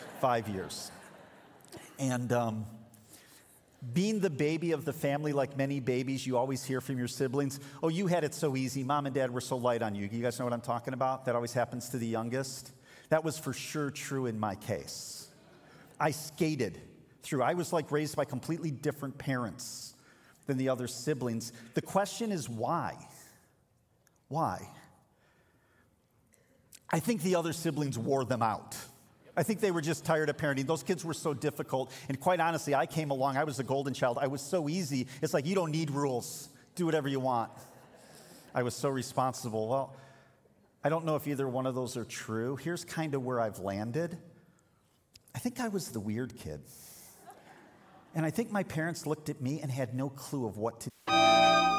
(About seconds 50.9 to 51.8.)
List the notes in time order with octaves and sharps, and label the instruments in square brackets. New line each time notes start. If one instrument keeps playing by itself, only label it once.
[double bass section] A#1 [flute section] E4 D5 [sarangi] G5 [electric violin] D#6